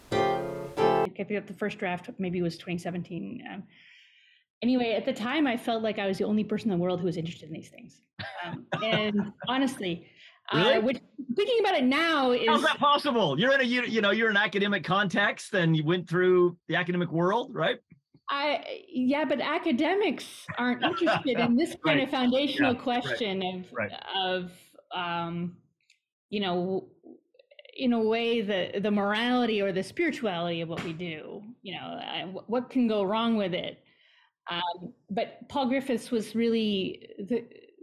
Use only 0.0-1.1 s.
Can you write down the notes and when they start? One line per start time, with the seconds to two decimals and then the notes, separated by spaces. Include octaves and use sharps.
0.11 C#3 F3 A3 F4 G4
0.77 C#3 F3 A3 G4 A4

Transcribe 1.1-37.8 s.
I picked up the first draft, maybe it was 2017. Um, anyway, at the time, I felt like I was the only person in the world who was interested in these things, um, and honestly. Really? Uh, which, thinking about it now is how's that possible? You're in a you, you know you're in an academic context and you went through the academic world, right? I yeah, but academics aren't interested in this kind right. of foundational yeah, question right. of right. of um, you know in a way the the morality or the spirituality of what we do. You know, what can go wrong with it? Um, but Paul Griffiths was really the